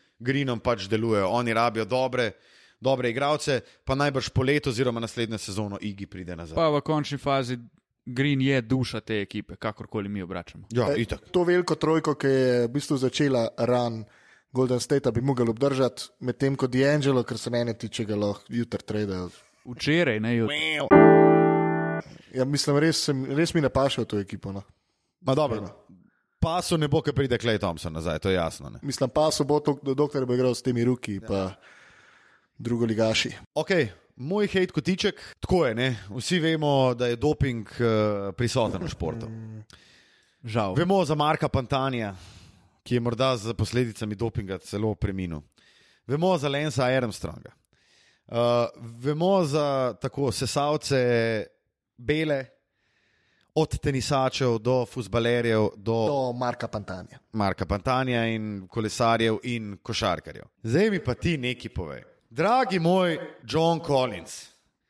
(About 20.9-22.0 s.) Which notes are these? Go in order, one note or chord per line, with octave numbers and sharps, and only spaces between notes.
E3 A3 D4 G4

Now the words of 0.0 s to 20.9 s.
Greenom pač delujejo. Oni rabijo dobre, dobre igralce, pa najbrž po letu oziroma naslednjo sezono Igi pride nazaj. Pa v končni fazi Green je duša te ekipe, kakorkoli mi obračamo. ja, E, itak. To veliko trojko, ki je v bistvu začela ran Golden State, bi mogel obdržati, medtem ko D'Angelo, ker se mene tiče, ga lahko jutri trade. Včeraj, ne jutri.